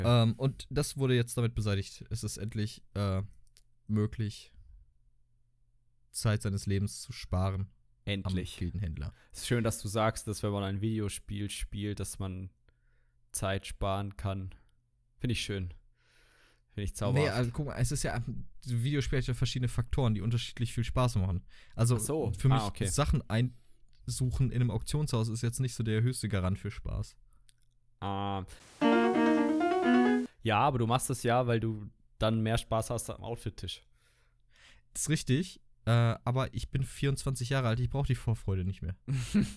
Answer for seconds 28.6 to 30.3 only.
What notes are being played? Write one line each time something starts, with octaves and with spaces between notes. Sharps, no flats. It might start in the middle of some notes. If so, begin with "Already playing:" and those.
A#3 D4
F4
F#4
A#3 D#4
D#4
D4
D#4
F4
F#4
B3 F4
F#4
G#4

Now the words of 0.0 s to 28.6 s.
Ähm, und das wurde jetzt damit beseitigt. Es ist endlich äh, möglich, Zeit seines Lebens zu sparen. Endlich. Am Gildenhändler. Es ist schön, dass du sagst, dass wenn man ein Videospiel spielt, dass man Zeit sparen kann. Finde ich schön. Finde ich zauberhaft. Nee, also guck mal, es ist ja, Videospiel hat ja verschiedene Faktoren, die unterschiedlich viel Spaß machen. Also so. für mich ah, okay. Sachen einsuchen in einem Auktionshaus ist jetzt nicht so der höchste Garant für Spaß. Ah,